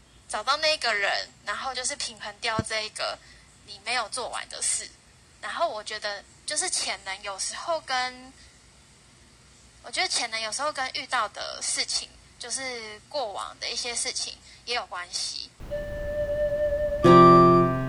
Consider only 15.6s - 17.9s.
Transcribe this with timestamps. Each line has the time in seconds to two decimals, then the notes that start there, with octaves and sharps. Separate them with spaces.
15.70 D5
17.04 C3 F3 C4 A#5 D6